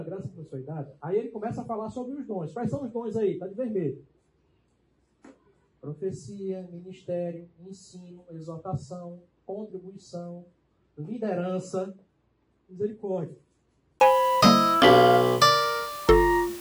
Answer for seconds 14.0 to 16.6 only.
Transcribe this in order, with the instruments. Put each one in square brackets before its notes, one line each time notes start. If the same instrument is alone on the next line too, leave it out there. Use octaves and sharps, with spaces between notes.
[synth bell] C5 [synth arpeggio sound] G#5 [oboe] B5
[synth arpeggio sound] D3 G3 A#3 [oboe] E4 [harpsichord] D#5
[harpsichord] B1 [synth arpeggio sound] C4 D4 G4 [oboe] F5 [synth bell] B6 F#7 G7
[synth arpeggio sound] D3 [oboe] A#4 [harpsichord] D5
[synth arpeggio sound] G1 A4 C6 [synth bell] F4 [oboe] A#5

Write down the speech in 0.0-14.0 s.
graça nos foi dada, aí ele começa a falar sobre os dons. Quais são os dons aí? Está de vermelho. Profecia, ministério, ensino, exortação, contribuição, liderança, misericórdia.